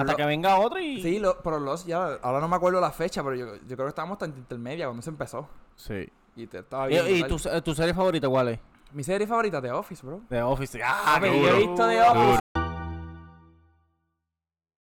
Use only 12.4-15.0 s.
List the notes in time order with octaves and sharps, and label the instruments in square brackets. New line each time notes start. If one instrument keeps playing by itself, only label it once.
[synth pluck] E2 E3 G5 A#5 D6 F#6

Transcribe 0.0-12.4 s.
hasta lo- que venga otro y. Sí, lo- pero los ya. Ahora no me acuerdo la fecha, pero yo, yo creo que estábamos tan intermedia cuando se empezó. Sí. Y te estaba ¿Y, bien. y brutal. tu, tu serie favorita cuál es? Mi serie favorita, The Office, bro. The Office. ¡Ah, pero qué yo he duro! visto The Office.